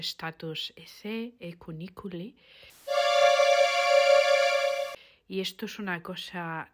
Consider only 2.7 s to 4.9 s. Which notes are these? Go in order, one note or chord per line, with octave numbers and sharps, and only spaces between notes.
C#5 D5 F5 D6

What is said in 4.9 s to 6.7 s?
y esto es una cosa